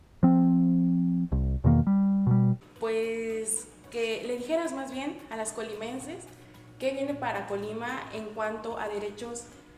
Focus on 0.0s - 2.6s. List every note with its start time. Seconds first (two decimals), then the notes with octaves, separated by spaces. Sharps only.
0.23 F3 C4
1.32 C2
1.64 E2 B2 D#3 A#3
1.87 G3
2.27 B2 G3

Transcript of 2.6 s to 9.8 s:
pues, que le dijeras más bien a las colimenses qué viene para Colima en cuanto a derechos